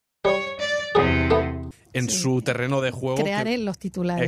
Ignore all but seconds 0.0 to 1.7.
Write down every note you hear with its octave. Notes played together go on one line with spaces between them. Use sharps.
G3 C#5
D5
E2 C3 F#3 G#4
A3 B3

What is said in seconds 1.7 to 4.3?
en Sí. su terreno de juego. Crear que- él los titulares.